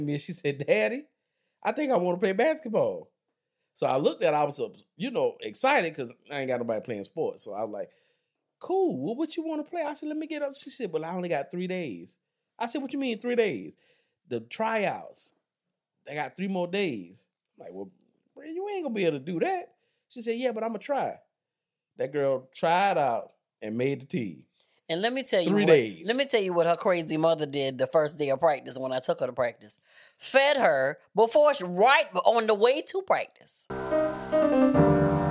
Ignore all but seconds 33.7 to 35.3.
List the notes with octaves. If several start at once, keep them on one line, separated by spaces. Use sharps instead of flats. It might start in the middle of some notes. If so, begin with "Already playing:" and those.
Already playing: C2 C3 G3
D#4
D#4
D4
C4
D4
F1 D#2 D3 G3 D4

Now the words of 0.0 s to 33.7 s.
to me and she said, "Daddy, I think I want to play basketball." So I looked at, I was, uh, you know, excited because I ain't got nobody playing sports. So I was like, "Cool, well, what you want to play?" I said, "Let me get up." She said, "Well, I only got three days." I said, "What you mean three days?" The tryouts, they got three more days. I'm like, well, you ain't gonna be able to do that. She said, yeah, but I'm gonna try. That girl tried out and made the team. And let me tell you, Three what, days. Let me tell you what her crazy mother did the first day of practice when I took her to practice. Fed her before, she, right on the way to practice.